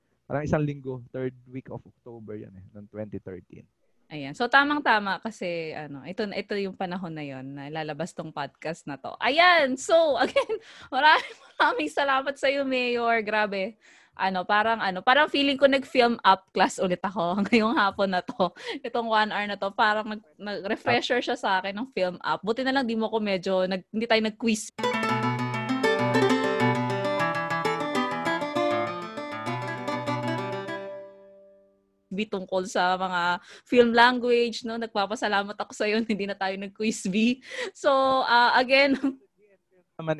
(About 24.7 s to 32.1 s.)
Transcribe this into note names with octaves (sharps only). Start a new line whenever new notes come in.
A3 B4
A3
A4
B2
B2
B2
A3
C4
G3 A4
B2
C4 A4
G4
C4 A4
G3
B2
B2
G3
D4
E3
E3
E3
E3 A4
D4
B3 G4
E3
F3 E4
D4
D4 F4
A2
F3
A3
D4
A2
B2 F4
G3
E4
B3
D4
B2
B2 D4
B2 E4
G3
G3
G3 E4